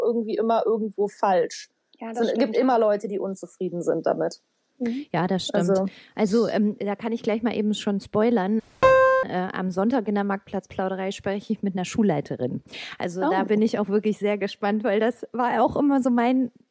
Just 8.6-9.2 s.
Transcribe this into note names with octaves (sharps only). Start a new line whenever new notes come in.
C5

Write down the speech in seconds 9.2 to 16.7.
Äh, am Sonntag in der Marktplatzplauderei spreche ich mit einer Schulleiterin. Also oh. da bin ich auch wirklich sehr gespannt, weil das war auch immer so mein